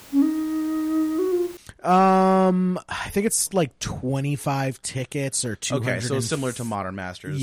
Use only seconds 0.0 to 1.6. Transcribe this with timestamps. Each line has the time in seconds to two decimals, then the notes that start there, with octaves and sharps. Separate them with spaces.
0.12 C#4
0.22 D#4
1.18 F#4
1.32 F4